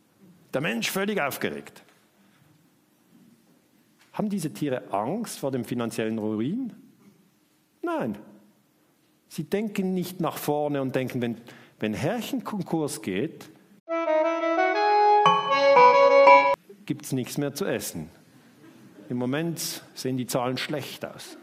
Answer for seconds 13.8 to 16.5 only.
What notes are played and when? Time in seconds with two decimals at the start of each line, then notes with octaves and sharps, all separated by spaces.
13.89 E4 E5
14.06 D#4 D#5
14.24 E4 E5
14.41 E4 E5
14.57 F#4 F#5
14.74 G#4 G#5
15.26 A5 C#6
15.51 C#4 C#5
15.76 B3 B4 G#5 B5
15.93 C#4 C#5
16.09 C#4 C#5
16.26 C#4 C#5 G#5 B5